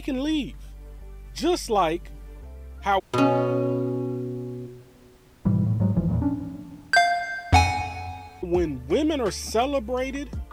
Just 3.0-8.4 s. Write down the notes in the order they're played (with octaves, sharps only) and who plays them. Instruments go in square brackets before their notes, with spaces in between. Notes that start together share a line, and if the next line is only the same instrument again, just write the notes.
[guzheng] B2 C#4
[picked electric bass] G#2 B2 E3 G3
A2
G#2 F#3 G#3
F1 E3 F3
E2 G2 A#2
C#4 D4
[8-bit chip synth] F5 G6
F2 F#5 G#5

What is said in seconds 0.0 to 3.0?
can leave. Just like how